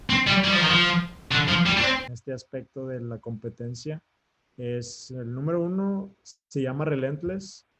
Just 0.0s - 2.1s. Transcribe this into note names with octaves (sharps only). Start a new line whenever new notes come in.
C4
G3
G3
F3
D#3
F3
D3
F3
G3
D4
C4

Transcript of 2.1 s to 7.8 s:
este aspecto de la competencia, es el número uno, se llama Relentless,